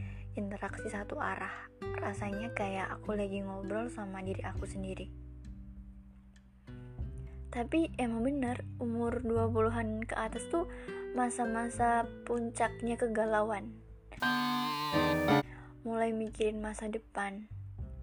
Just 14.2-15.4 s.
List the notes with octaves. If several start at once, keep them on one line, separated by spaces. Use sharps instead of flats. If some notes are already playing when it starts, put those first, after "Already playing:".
D3 B3 G6
E2 D#3 D#4 D5
C#3 A3 D4 F#5